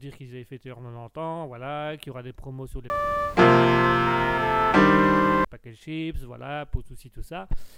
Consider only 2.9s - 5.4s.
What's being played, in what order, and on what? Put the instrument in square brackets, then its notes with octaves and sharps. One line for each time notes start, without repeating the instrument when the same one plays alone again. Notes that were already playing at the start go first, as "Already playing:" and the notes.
Already playing: [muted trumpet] D5
[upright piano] C3 F3 A#3 [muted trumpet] C5
[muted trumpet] A#4
A4
[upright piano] D#3 G3 D4 [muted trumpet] C5